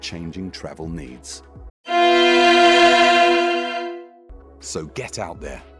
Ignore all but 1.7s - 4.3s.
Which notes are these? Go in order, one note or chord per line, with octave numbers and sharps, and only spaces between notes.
B3 F4 E5 F5 F6 G6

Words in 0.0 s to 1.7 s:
changing travel needs.